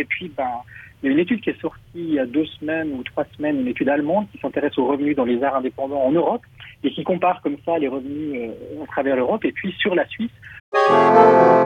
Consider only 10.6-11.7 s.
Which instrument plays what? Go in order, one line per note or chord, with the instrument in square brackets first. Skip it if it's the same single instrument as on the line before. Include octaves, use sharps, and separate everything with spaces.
[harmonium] G4 G#4 C#5 [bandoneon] D#5 G#5 D#6
[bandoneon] C3 F3 A3
[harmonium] A#3 A4
E3 F#4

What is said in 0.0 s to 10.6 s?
Et puis, ben, Il y a une étude qui est sortie il y a deux semaines ou trois semaines, une étude allemande qui s'intéresse aux revenus dans les arts indépendants en Europe et qui compare comme ça les revenus euh, à travers l'Europe. Et puis sur la Suisse,